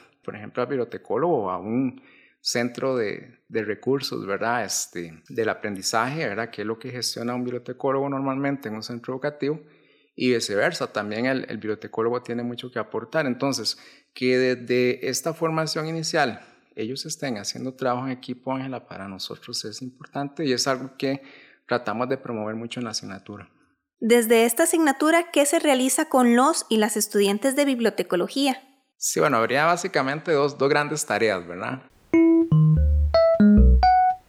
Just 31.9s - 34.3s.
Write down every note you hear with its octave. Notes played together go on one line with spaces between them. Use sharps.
E4
D#3
D2
E5
G#3
B1
F#5